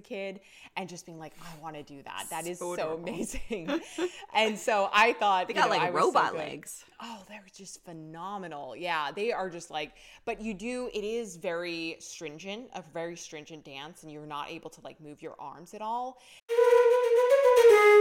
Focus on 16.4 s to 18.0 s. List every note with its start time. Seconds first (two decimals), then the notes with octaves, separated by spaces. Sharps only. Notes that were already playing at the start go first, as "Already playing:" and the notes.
16.50 A#4
16.57 B4
16.65 A#4
16.71 B4
16.78 A#4
16.90 B4
17.03 A#4
17.16 B4
17.30 C#5
17.43 B4
17.56 A#4
17.69 G#4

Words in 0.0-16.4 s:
a kid and just being like i want to do that. That is so, so amazing. And so i thought they got know, like robot so legs. Oh they're just phenomenal. Yeah they are just like but you do it is very stringent a very stringent dance and you're not able to like move your arms at all.